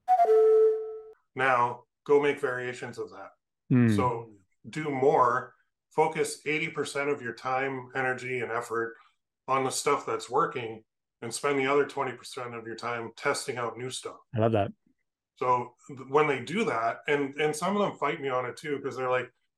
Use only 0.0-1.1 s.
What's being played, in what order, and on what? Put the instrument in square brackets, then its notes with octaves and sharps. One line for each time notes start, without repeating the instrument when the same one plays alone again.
[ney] F#5
F5
A4